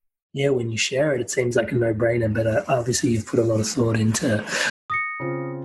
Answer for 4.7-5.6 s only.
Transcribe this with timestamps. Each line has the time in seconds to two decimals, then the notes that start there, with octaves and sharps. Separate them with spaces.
4.90 D#6 A#6 C#7
5.20 C#3 C4 F4